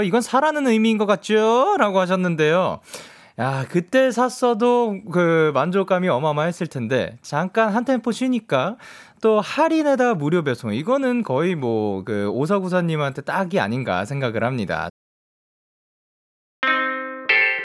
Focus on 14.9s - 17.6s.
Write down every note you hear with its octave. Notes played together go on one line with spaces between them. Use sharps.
C4 D#4
G4 A4 C5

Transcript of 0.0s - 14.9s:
이건 사라는 의미인 것 같죠? 라고 하셨는데요. 야, 그때 샀어도 그 만족감이 어마어마했을 텐데, 잠깐 한 템포 쉬니까 또 할인에다 무료 배송. 이거는 거의 뭐 그 오사구사님한테 딱이 아닌가 생각을 합니다.